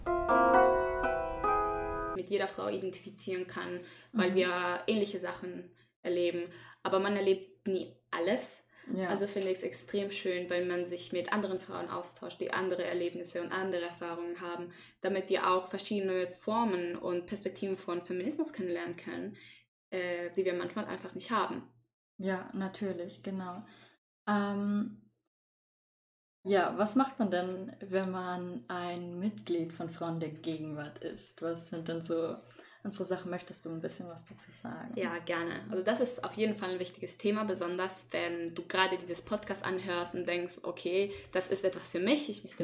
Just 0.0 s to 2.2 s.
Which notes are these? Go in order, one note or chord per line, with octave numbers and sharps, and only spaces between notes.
F4 E5
A#3 C4 E4
F#4 F#5 B5
B4 E5 G5
G#4 G5